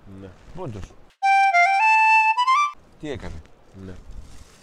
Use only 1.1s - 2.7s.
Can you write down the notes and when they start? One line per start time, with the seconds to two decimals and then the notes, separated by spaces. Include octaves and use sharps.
1.23 G5
1.53 F5
1.66 G5
1.80 A5
2.37 B5
2.46 C6
2.55 D6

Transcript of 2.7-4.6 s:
Τι έκανε; ναι.